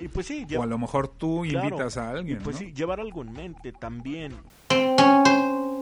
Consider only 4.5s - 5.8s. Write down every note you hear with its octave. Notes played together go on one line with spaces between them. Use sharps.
C4
C#4
C5